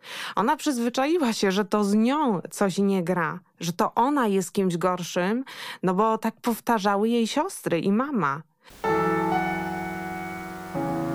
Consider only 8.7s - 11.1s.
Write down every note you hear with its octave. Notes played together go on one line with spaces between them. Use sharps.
F#2 E3 A4
F#5
E2 C#3 E3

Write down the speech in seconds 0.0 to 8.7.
Ona przyzwyczaiła się, że to z nią coś nie gra, że to ona jest kimś gorszym, no bo tak powtarzały jej siostry i mama.